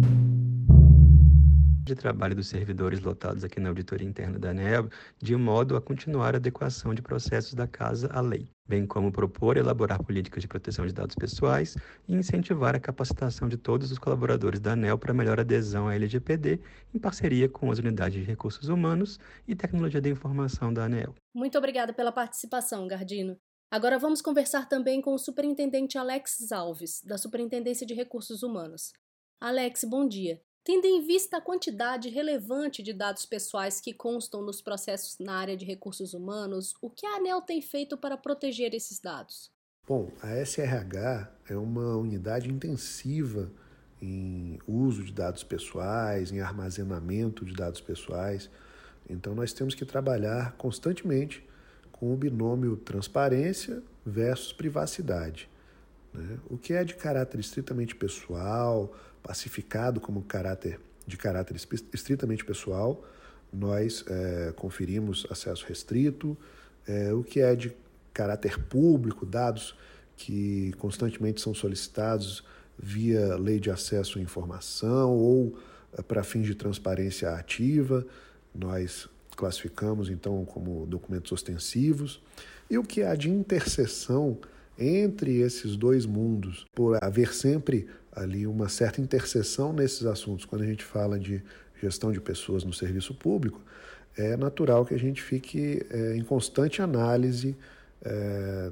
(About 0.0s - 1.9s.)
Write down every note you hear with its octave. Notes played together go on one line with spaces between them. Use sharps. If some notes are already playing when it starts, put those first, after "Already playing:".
Already playing: B2 G#3 C4
D2 C3 D#3 G#3